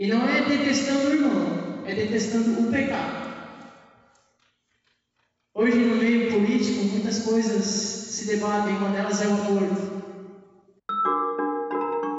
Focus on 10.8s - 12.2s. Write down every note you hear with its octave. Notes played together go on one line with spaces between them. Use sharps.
E6
D4 F#4 A#4 D6
D4 F#4 A#4
D4 F#4 A#4 B5
A#5
A#5
D4 C#6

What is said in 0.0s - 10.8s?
não é detestando o irmão, é detestando o pecado. Hoje, no meio político, muitas coisas se debatem, uma delas é o aborto.